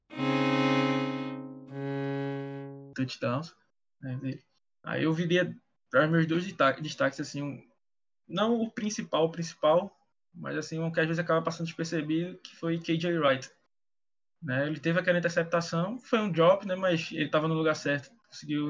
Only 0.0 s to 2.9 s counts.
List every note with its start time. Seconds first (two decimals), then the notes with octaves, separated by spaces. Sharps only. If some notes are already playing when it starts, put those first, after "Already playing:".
0.15 C#3 C4 D#4
1.72 C#3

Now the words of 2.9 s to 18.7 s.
touchdowns. Né, aí eu viria para meus dois destaques assim, um, não o principal, o principal, mas assim um que às vezes acaba passando despercebido, que foi KJ Wright. Né? Ele teve aquela interceptação, foi um drop, né? Mas ele estava no lugar certo, conseguiu